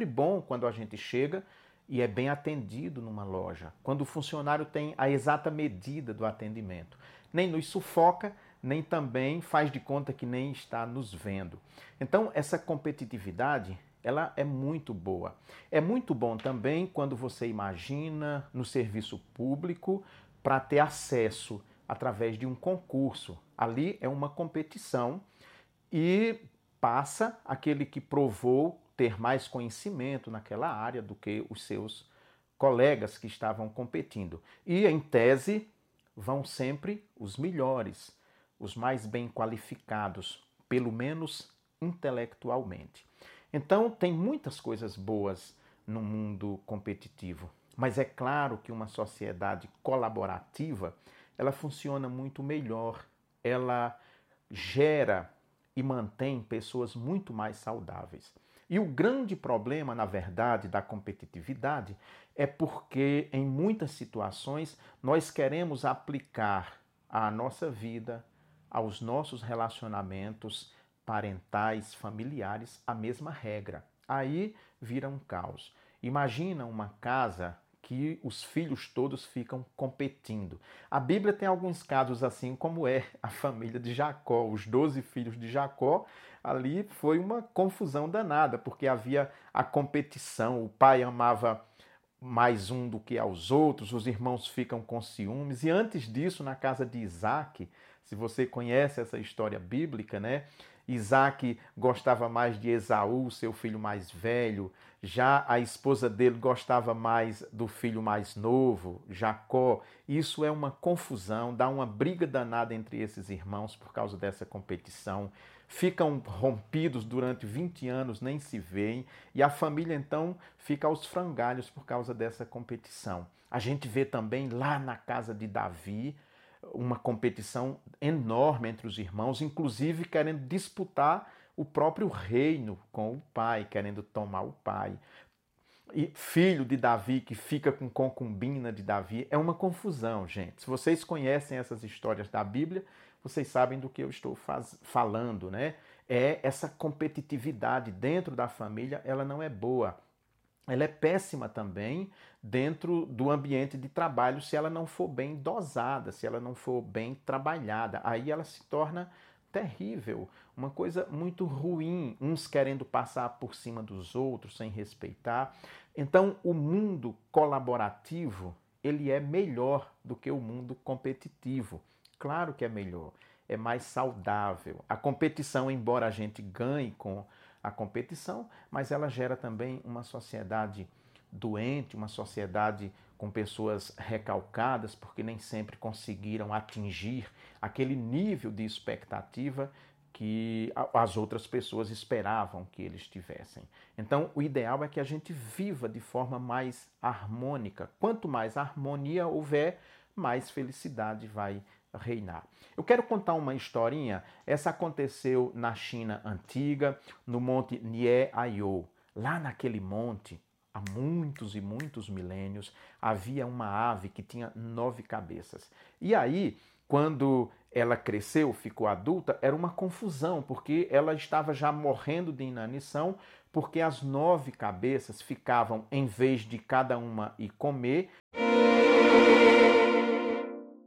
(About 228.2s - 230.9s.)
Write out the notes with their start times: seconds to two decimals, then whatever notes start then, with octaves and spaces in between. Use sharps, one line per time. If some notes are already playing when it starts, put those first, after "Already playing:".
228.37 A#3 C4 D4 F4 A#4 B4